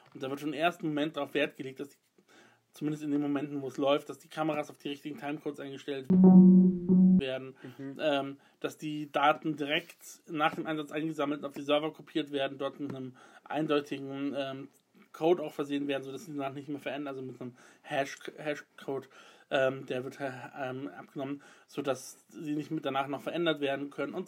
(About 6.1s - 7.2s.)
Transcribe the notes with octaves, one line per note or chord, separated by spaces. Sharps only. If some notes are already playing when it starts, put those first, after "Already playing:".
Already playing: F#3
F#3
F3
F#3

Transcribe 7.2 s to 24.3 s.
werden, mhm. ähm, dass die Daten direkt nach dem Einsatz eingesammelt und auf die Server kopiert werden, dort mit einem eindeutigen ähm, Code auch versehen werden, sodass sie danach nicht mehr verändern, also mit einem Hash, Hashcode, ähm, der wird ähm, abgenommen, sodass sie nicht mit danach noch verändert werden können und